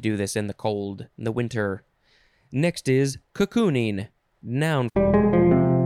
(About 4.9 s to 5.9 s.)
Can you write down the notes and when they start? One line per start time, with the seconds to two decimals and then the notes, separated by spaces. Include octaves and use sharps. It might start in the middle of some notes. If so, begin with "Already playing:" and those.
4.96 E1 G3
5.14 G#3
5.23 E1
5.33 F3
5.51 C3